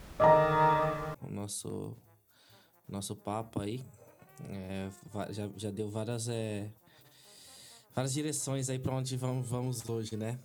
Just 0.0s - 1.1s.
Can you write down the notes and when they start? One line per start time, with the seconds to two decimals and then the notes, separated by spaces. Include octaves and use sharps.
0.20 D3 D#3 D#5 A#5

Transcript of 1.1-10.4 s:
O nosso. Nosso papo aí. É, já, já deu várias. É, várias direções aí para onde vamos, vamos hoje, né?